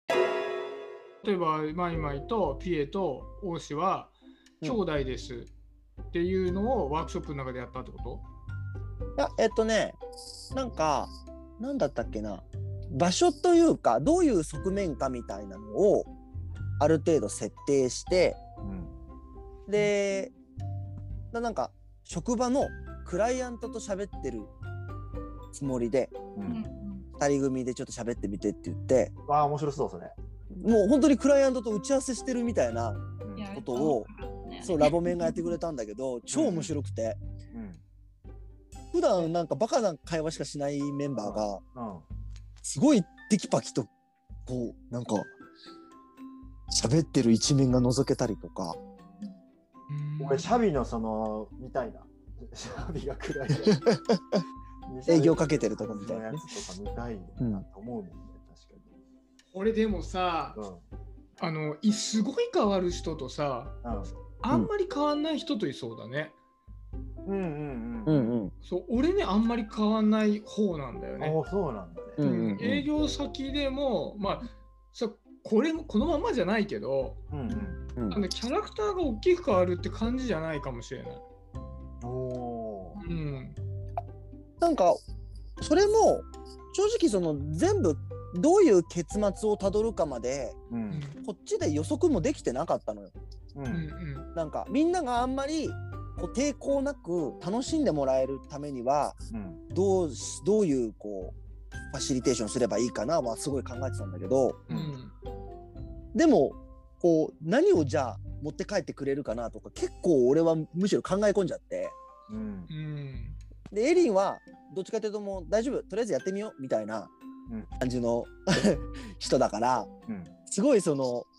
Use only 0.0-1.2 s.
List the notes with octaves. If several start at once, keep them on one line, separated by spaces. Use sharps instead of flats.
F#4 G#4 A#4 B4 C#5 E5